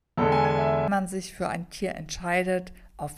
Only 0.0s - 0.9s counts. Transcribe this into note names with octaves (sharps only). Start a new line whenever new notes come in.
E2 D3 G#3 A4
G#5
G#5
E5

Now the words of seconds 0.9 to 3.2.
man sich für ein Tier entscheidet, auf